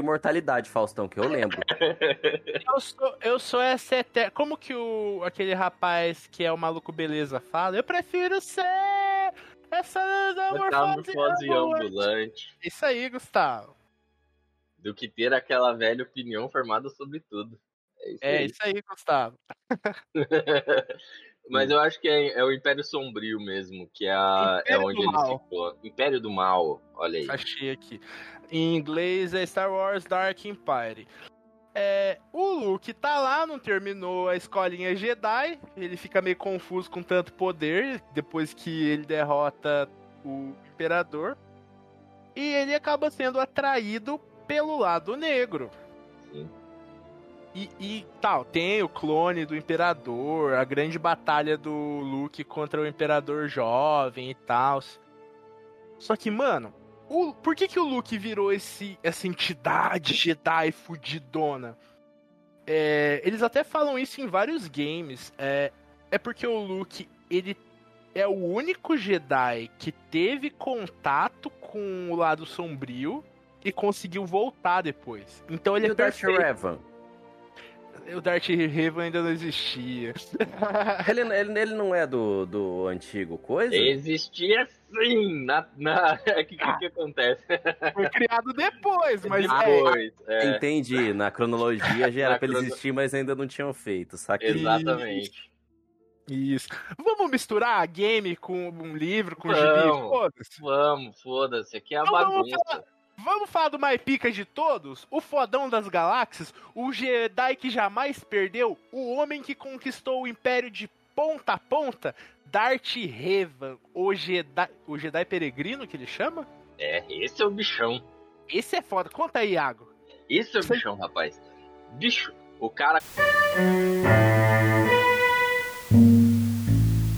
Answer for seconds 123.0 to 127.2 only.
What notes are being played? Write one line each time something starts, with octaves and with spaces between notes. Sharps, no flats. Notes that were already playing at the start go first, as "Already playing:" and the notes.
D5
F#3
A2
B4
G#2 A#3
A1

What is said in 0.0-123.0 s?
a imortalidade, Faustão, que eu lembro. Eu sou, eu sou essa eterna. Como que o, aquele rapaz que é o maluco beleza fala? Eu prefiro ser essa Metamorfose metamorfose ambulante. ambulante. Isso aí, Gustavo. Do que ter aquela velha opinião formada sobre tudo. É isso É aí. isso aí, Gustavo. Mas eu acho que é, é o Império Sombrio mesmo, que é, a, é onde ele Mal. ficou. Império do Mal, olha aí. Achei aqui. Em inglês é Star Wars Dark Empire. É, o Luke tá lá, não terminou a escolinha Jedi. Ele fica meio confuso com tanto poder depois que ele derrota o Imperador. E ele acaba sendo atraído pelo lado negro. Sim. E, e tal, tem o clone do Imperador, a grande batalha do Luke contra o Imperador jovem e tal. Só que, mano, o, por que, que o Luke virou esse, essa entidade Jedi fudidona? É, eles até falam isso em vários games. É, é porque o Luke, ele é o único Jedi que teve contato com o lado sombrio e conseguiu voltar depois. Então ele E é o Darth perfeito. Revan? O Darth Revan ainda não existia. Ele, ele, ele não é do, do antigo coisa? Existia sim! Na, na... O que, que, que acontece? Foi criado depois, mas é, Depois, é, Entendi, na cronologia já era pra ele crono- existir, mas ainda não tinham feito, saquei? exatamente. Isso. Vamos misturar game com um livro, com Vamos. gibi? Foda-se. Vamos, foda-se, aqui é a Então vamos bagunça. Vamos falar do mais pica de todos? O fodão das galáxias? O Jedi que jamais perdeu? O homem que conquistou o Império de ponta a ponta? Darth Revan, o Jedi, o Jedi peregrino que ele chama? É, esse é o bichão. Esse é foda. Conta aí, Iago. Esse é o Sei. bichão, rapaz. Bicho, o cara